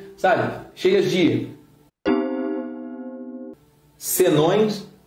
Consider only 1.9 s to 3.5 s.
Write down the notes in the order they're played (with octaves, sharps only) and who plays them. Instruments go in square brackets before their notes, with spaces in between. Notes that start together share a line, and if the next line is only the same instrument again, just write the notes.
[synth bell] B3 C4 D#4 G4 C5